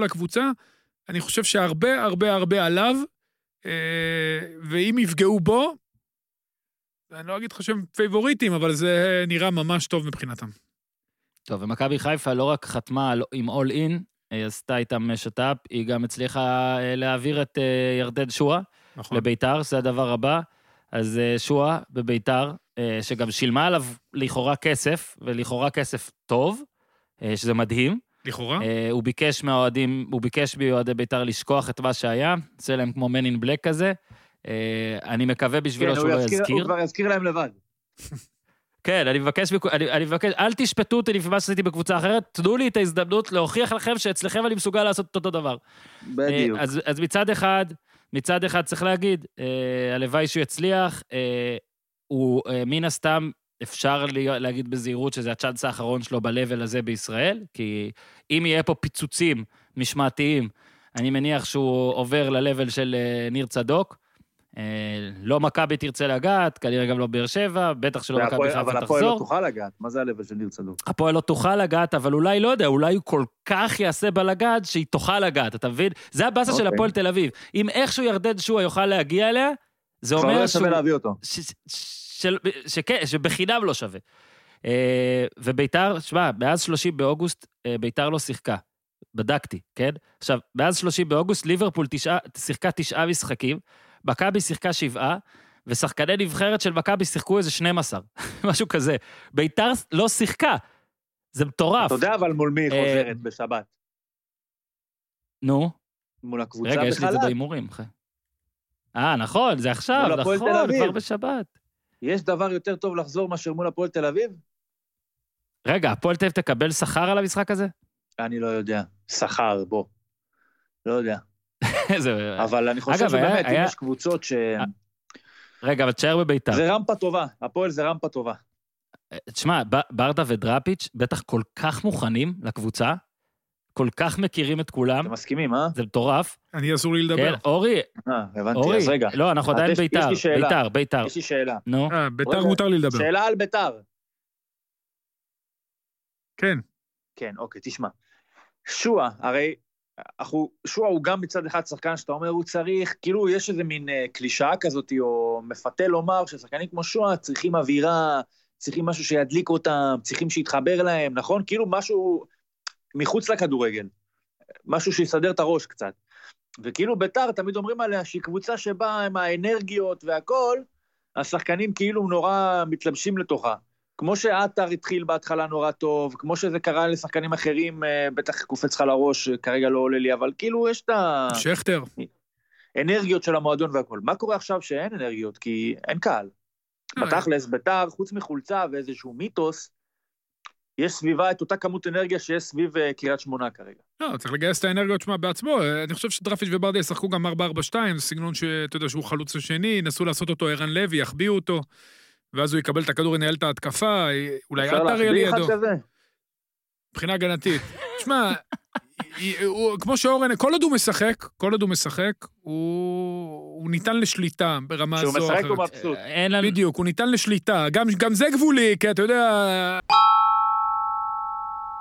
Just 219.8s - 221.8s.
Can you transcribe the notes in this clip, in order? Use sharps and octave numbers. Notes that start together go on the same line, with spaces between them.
G#5 A5 C#6 E6